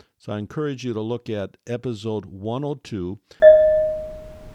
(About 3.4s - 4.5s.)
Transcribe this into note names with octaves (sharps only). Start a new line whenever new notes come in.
D#5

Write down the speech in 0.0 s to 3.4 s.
So I encourage you to look at episode 102